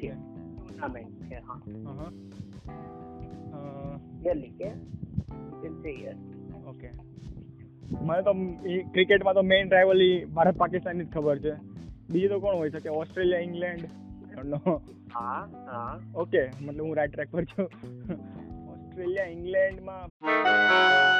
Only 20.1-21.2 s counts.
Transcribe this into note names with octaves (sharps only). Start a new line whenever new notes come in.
D#3 A3 D#4
G#2 F#5
F#3 C#4 E4
C#3